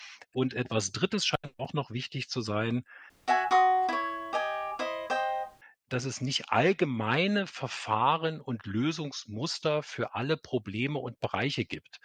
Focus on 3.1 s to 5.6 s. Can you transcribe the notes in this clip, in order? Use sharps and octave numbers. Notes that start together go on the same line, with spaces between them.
F#4 E5 F#5 G#5
F#4 C6 D#6
E4 C#5
G4 D#5 G#5
E4 C5 D#5
C5 D#5 G5